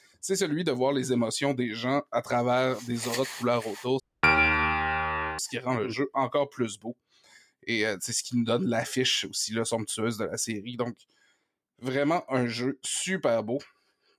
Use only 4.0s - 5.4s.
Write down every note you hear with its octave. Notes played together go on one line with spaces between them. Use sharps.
D#2 F6 D7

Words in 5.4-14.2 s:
ce qui rend le jeu encore plus beau. Et euh, c'est ce qui nous donne l'affiche aussi là, somptueuse de la série. Donc, vraiment un jeu super beau.